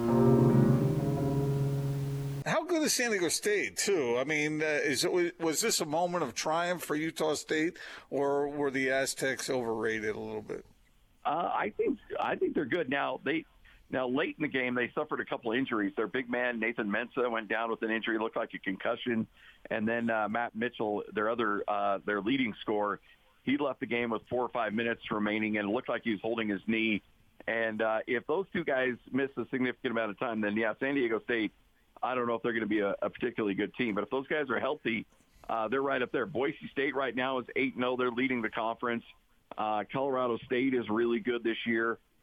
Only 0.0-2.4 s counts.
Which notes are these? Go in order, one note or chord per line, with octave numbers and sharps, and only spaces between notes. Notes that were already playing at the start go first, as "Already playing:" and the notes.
Already playing: A#2
C3
C#3
D#3
G#3
D#3
C#3
C#3